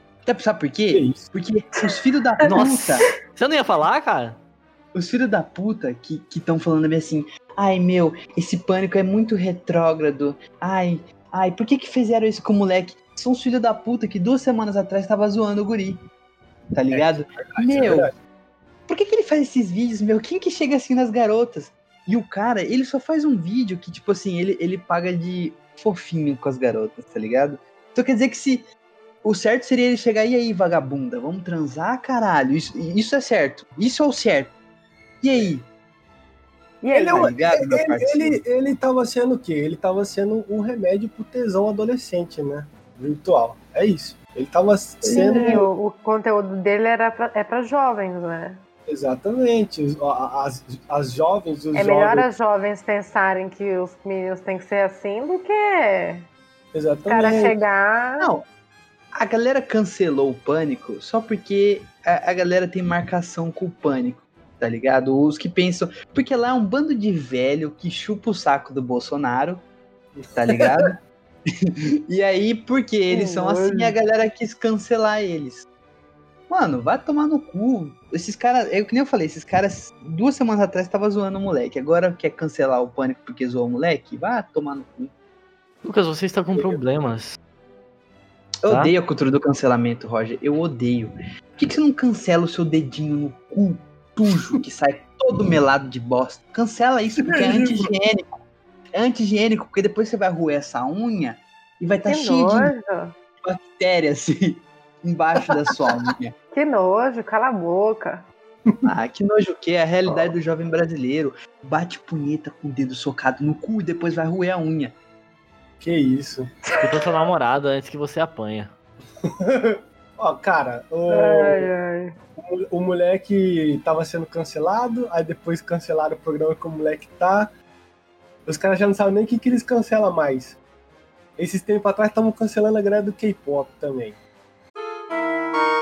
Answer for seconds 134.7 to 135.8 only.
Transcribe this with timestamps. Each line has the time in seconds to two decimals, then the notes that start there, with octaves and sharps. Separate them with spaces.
134.76 F4 G#4 A4
135.10 D#3 A#3 E4 E5
135.54 D#4 A#4 C#6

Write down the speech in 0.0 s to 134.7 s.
Até sabe por quê? Porque os filhos da puta. Nossa. Você não ia falar, cara? Os filhos da puta que estão falando bem assim, ai meu, esse pânico é muito retrógrado. Ai, ai, por que que fizeram isso com o moleque? São os filhos da puta que duas semanas atrás tava zoando o guri. Tá ligado? Isso é meu, verdade. Por que que ele faz esses vídeos, meu? Quem que chega assim nas garotas? E o cara, ele só faz um vídeo que, tipo assim, ele, ele paga de fofinho com as garotas, tá ligado? Então quer dizer que se. O certo seria ele chegar e aí, vagabunda, vamos transar, caralho. Isso, isso é certo. Isso é o certo. E aí? E aí, Ele é um- Tá ligado, Ele, parceiro? ele, ele tava sendo o quê? Ele tava sendo um remédio pro tesão adolescente, né? Virtual. É isso. Ele tava sendo. Sim, o, o conteúdo dele era pra, é pra jovens, né? Exatamente. As, as jovens, os É melhor jovens. as jovens pensarem que os meninos têm que ser assim do que o Exatamente. cara chegar. Não, a galera cancelou o pânico só porque a, a galera tem marcação com o pânico, tá ligado? Os que pensam. Porque lá é um bando de velho que chupa o saco do Bolsonaro, tá ligado? e aí, porque eles são assim, a galera quis cancelar eles. Mano, vai tomar no cu. Esses caras, é o que nem eu falei, esses caras, duas semanas atrás, tava zoando o moleque. Agora quer cancelar o pânico porque zoou o moleque? Vai tomar no cu. Lucas, você está com problemas. Eu Tá. odeio a cultura do cancelamento, Roger. Eu odeio. Por que, que você não cancela o seu dedinho no cu sujo que sai todo melado de bosta? Cancela isso, porque é anti-higiênico. É anti-higiênico, porque depois você vai roer essa unha e vai estar que cheio de nojo. bactéria assim embaixo da sua unha. Que nojo, cala a boca. Ah, que nojo o quê? É a realidade do jovem brasileiro. Bate punheta com o dedo socado no cu e depois vai roer a unha. Que isso. Escuta sua namorada antes que você apanha. Ó, cara, o, Ai, ai. o moleque tava sendo cancelado, aí depois cancelaram o programa que o moleque tá. Os caras já não sabem nem o que, que eles cancelam mais. Esses tempos atrás estavam cancelando a galera do K-pop também.